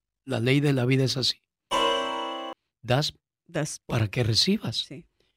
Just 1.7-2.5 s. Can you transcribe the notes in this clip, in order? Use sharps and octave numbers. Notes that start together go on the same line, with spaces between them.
C4 D4 E4 A#4 C5 C#5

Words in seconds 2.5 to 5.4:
Das, das para que recibas. Sí.